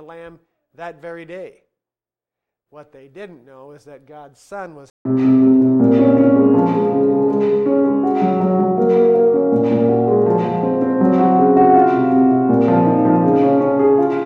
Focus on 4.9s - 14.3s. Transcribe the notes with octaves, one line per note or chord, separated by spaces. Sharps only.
C3
C3
C3
C3
A#2
C#4
C#4
G#3
F3
G#3
C#3
G#3
G#3
G#3
C#4
G#3
F#4
F#3
F#3
F#3
A#3
A#3
A#3
C#4
A#2
A#2
F#4
G#3
F3
F3
C4
C4
F#3
F#4
C#3
F#4
F4
C3
C3
C3
A#2
F3
D#4
F3
C#3
C#4
C#4
G#4
F4